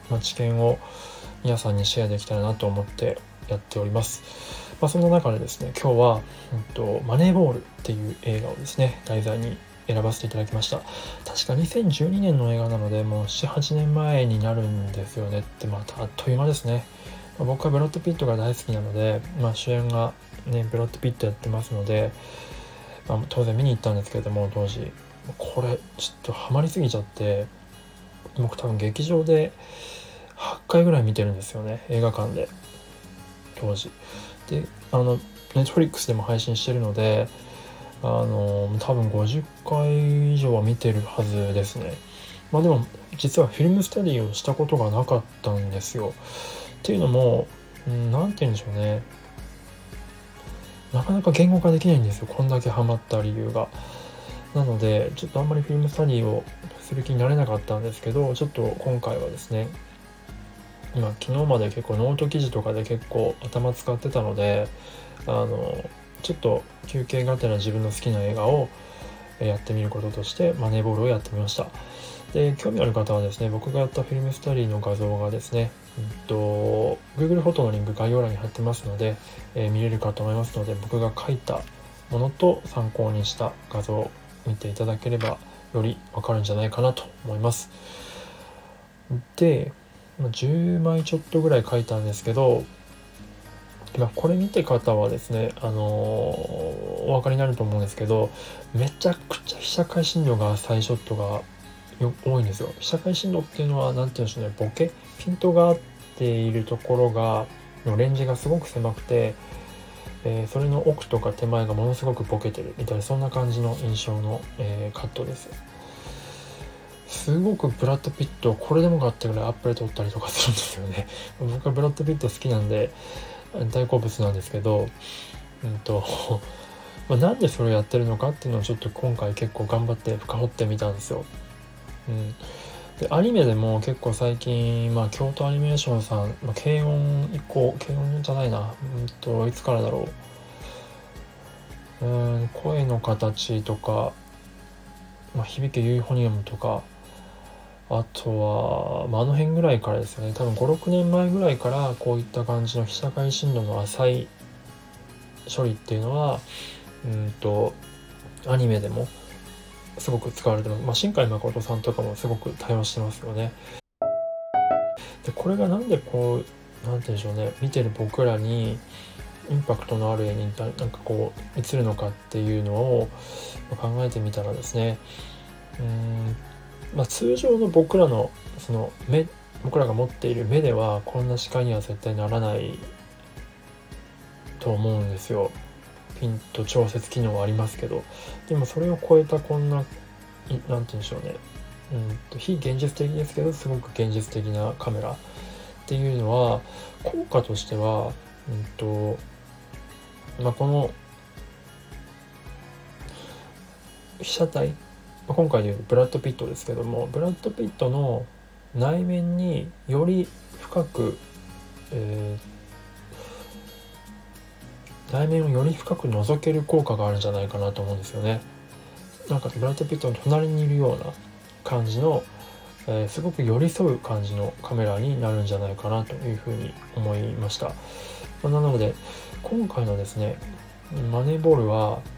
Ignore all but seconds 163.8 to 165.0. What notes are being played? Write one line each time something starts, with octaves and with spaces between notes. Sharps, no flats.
E5
F#5
E5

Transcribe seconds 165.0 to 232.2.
でこれがなんでこう何て言うんでしょうね。見てる僕らにインパクトのある絵になんかこう映るのかっていうのを考えてみたらですね。うんまあ、通常の僕らのその目僕らが持っている目ではこんな視界には絶対ならないと思うんですよ。ピント調節機能はありますけど。でもそれを超えたこんな何て言うんでしょうね。うんと非現実的ですけどすごく現実的なカメラ。っていうのは効果としてはうんとまあこの被写体今回でいうブラッド・ピットですけどもブラッド・ピットの内面により深く、えー、内面をより深く覗ける効果があるんじゃないかなと思うんですよね。なんかブラッド・ピットの隣にいるような感じの、えー、すごく寄り添う感じのカメラになるんじゃないかなというふうに思いました。なので今回のですねマネーボールは、